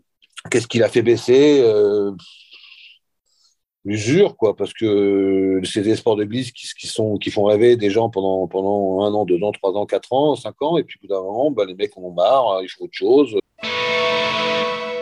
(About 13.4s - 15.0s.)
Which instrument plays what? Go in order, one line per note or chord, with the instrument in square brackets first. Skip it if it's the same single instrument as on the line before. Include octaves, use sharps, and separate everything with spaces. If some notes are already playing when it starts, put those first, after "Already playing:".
[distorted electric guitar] A3 D#4 [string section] B4 E5 C#6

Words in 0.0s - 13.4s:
qu'est-ce qu'il a fait baisser euh, L'usure, quoi, parce que c'est des sports de glisse qui, qui, sont, qui font rêver des gens pendant, pendant un an, deux ans, trois ans, quatre ans, cinq ans, et puis au bout d'un moment, bah, les mecs en ont marre, ils font autre chose,